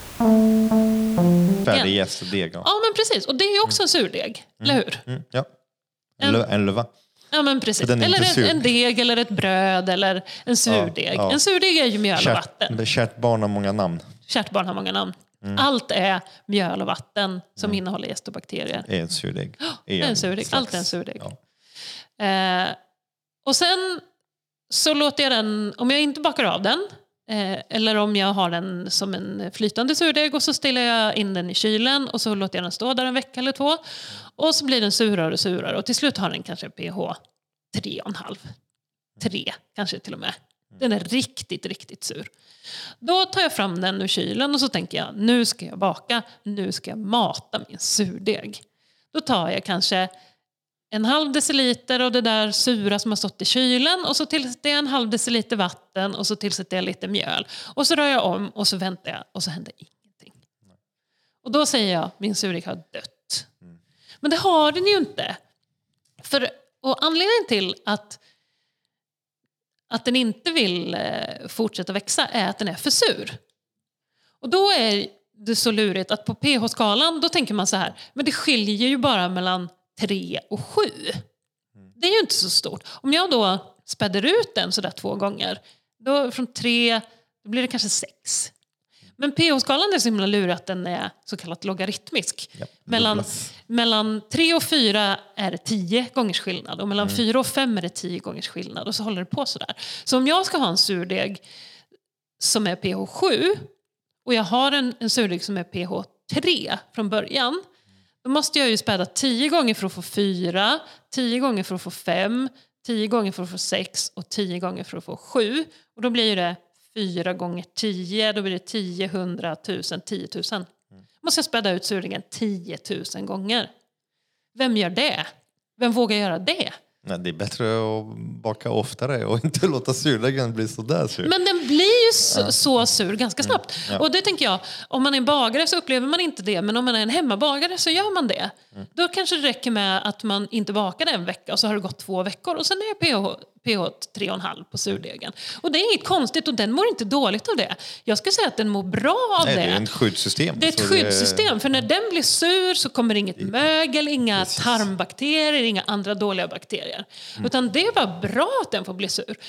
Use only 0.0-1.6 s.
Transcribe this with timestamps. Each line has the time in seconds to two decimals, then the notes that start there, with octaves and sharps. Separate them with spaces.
0.20 A#3
0.25 A3
0.71 A3
1.18 F3
1.48 G3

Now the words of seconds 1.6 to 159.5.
färdig jäst och deg. Ja. Men precis, och det är ju också en surdeg, eller hur? Mm, ja. En, en löva. Ja men precis. Eller en, en deg eller ett bröd eller en surdeg. ja. En surdeg är ju mjöl och vatten. Kärt, kärt barn har många namn. Kärt barn har många namn. Mm. Allt är mjöl och vatten som innehåller jäst och bakterier. är en surdeg. det är en surdeg. slags- Allt är en surdeg. Ja. Eh, och sen så låter jag den, om jag inte bakar av den, Eh, eller om jag har den som en flytande surdeg och så ställer jag in den i kylen och så låter jag den stå där en vecka eller två. Och så blir den surare och surare och till slut har den kanske pH 3,5. 3 kanske till och med. Den är riktigt, riktigt sur. Då tar jag fram den ur kylen och så tänker jag nu ska jag baka, nu ska jag mata min surdeg. Då tar jag kanske en halv deciliter av det där sura som har stått i kylen och så tillsätter jag en halv deciliter vatten och så tillsätter jag lite mjöl. Och så rör jag om och så väntar jag och så händer ingenting. Och då säger jag min surdeg har dött. Men det har den ju inte. För, och anledningen till att, att den inte vill eh, fortsätta växa är att den är för sur. Och då är det så lurigt att på pH-skalan då tänker man så här, men det skiljer ju bara mellan 3 och 7. Det är ju inte så stort. Om jag då späder ut den sådär två gånger, då från 3 då blir det kanske 6. Men pH-skalan är så himla lurig att den är så kallat logaritmisk. Ja, mellan, mellan 3 och 4 är det 10 gångers skillnad och mellan 4 och 5 är det 10 gångers skillnad och så håller det på sådär. Så om jag ska ha en surdeg som är pH 7 och jag har en, en surdeg som är pH 3 från början då måste jag ju späda 10 gånger för att få 4, 10 gånger för att få 5, 10 gånger för att få 6 och 10 gånger för att få 7. Och då blir det 4 gånger 10, då blir det 10, 100, 1000, 10 000. måste jag späda ut surdegen 10 000 gånger. Vem gör det? Vem vågar göra det? Nej, det är bättre att baka oftare och inte låta surdegen bli sådär sur. Men den blir ju så, så sur ganska snabbt. Och det tänker jag, om man är en bagare så upplever man inte det, men om man är en hemmabagare så gör man det. Då kanske det räcker med att man inte bakade en vecka och så har det gått två veckor och sen är pH, pH 3,5 på surdegen. Och det är inget konstigt och den mår inte dåligt av det. Jag skulle säga att den mår bra av Nej, det. det är ett skyddssystem. Det är ett Så skyddssystem, för när den blir sur så kommer inget mögel, inga Precis. tarmbakterier, inga andra dåliga bakterier. Utan det är bara bra att den får bli sur.